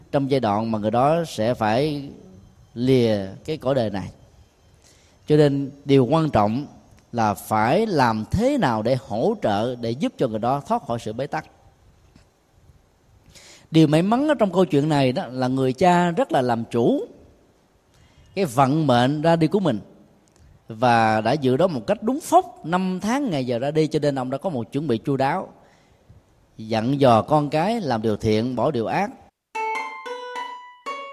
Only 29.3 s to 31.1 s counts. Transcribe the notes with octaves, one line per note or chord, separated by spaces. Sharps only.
A4
C6
B4
B5
C#5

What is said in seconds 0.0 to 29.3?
trong giai đoạn mà người đó sẽ phải lìa cái cõi đời này. Cho nên điều quan trọng là phải làm thế nào để hỗ trợ, để giúp cho người đó thoát khỏi sự bế tắc. Điều may mắn ở trong câu chuyện này đó là người cha rất là làm chủ cái vận mệnh ra đi của mình và đã dự đoán một cách đúng phốc. Năm tháng ngày giờ ra đi cho nên ông đã có một chuẩn bị chu đáo. Dặn dò con cái làm điều thiện bỏ điều ác